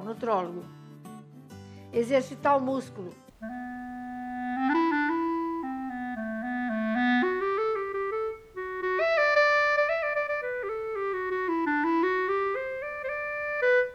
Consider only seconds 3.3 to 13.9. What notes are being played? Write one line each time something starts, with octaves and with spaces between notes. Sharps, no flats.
A3
B3
C4
D4
E4
D4
E4
C4
B3
A3
B3
A3
B3
F#4
G4
A4
G4
G4
A4
F#4
F#4
E5
D5
D5
D5
E5
D5
D5
D5
B4
G4
A4
G4
F#4
F#4
E4
D4
E4
F#4
G4
C5
D5
C5
D5
B4